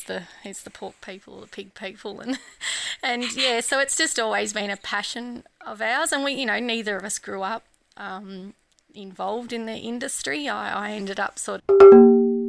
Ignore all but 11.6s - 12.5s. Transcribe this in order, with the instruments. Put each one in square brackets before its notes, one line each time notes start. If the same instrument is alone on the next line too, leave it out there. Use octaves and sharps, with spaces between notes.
[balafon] G4
G4
A#3